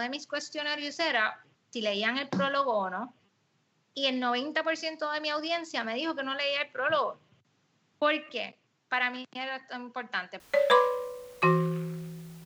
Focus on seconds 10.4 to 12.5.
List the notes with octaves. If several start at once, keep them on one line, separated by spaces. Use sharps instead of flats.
C#5 D5
B4 B5 C6 D6
E3 F#4 D6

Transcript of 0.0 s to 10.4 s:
de mis cuestionarios era si leían el prólogo o no. Y el 90% de mi audiencia me dijo que no leía el prólogo. ¿Por qué? Para mí era tan importante,